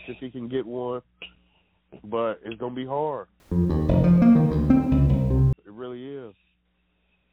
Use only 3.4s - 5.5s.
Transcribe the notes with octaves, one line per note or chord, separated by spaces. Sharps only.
F2
D#2
F1
F3
A#3
D#3
D2
C4
C#2
C2
C3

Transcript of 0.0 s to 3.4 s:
if he can get one. But it's gonna be hard.